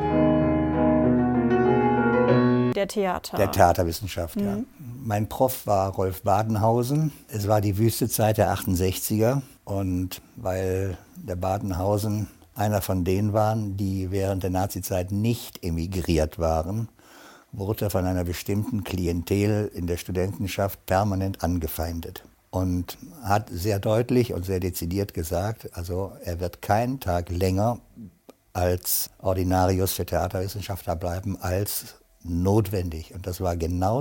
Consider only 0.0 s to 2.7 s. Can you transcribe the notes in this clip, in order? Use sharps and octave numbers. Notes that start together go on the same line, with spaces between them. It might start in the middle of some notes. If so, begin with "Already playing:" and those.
Already playing: D#2 G#4
D#3 G#3 B3
D#2
D#3 G#3 B3
B2
F#4
A#3 F4
F#4
B2 G#4
G#4
A#3 A#4
B4
B2 C#5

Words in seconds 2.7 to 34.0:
der Theater. der Theaterwissenschaft. Ja. Mein Prof war Rolf Badenhausen. Es war die Wüstezeit der 68er. Und weil der Badenhausen einer von denen waren, die während der Nazizeit nicht emigriert waren, wurde er von einer bestimmten Klientel in der Studentenschaft permanent angefeindet. Und hat sehr deutlich und sehr dezidiert gesagt, also er wird keinen Tag länger als Ordinarius für Theaterwissenschaftler bleiben als notwendig. Und das war genau